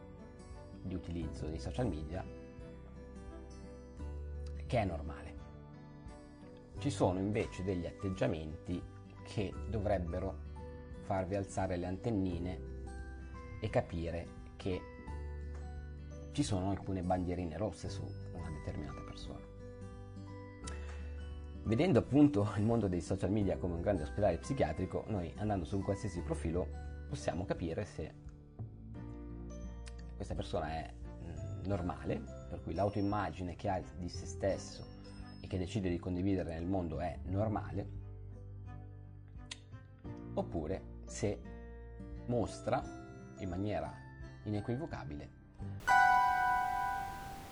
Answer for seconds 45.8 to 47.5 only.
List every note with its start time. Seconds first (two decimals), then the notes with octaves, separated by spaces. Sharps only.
45.88 F#5 G5 B5 F#6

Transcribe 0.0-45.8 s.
di utilizzo dei social media che è normale. Ci sono invece degli atteggiamenti che dovrebbero farvi alzare le antennine e capire che ci sono alcune bandierine rosse su una determinata persona. Vedendo appunto il mondo dei social media come un grande ospedale psichiatrico, noi andando su un qualsiasi profilo possiamo capire se questa persona è mm, normale, per cui l'autoimmagine che ha di se stesso e che decide di condividere nel mondo è normale, oppure se mostra in maniera inequivocabile